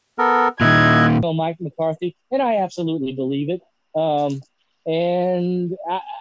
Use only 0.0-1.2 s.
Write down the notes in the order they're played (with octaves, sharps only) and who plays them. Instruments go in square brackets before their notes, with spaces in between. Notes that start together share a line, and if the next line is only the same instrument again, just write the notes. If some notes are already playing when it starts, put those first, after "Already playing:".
[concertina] B3 A4 A#4
[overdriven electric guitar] A#2 D#3 [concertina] E4 D#5 F#6 [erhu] G#6